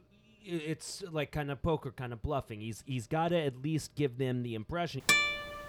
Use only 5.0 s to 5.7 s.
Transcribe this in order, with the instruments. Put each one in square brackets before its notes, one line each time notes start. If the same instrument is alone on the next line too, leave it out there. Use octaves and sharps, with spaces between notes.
[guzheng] D5